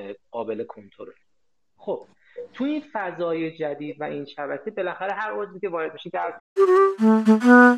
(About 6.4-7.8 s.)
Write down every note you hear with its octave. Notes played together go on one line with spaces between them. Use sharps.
G4
F#4
G4
A3
A3
B3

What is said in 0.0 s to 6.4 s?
قابل کنترل. خب تو این فضای جدید و این شبکه بالاخره هر عضوی که وارد میشه که عرض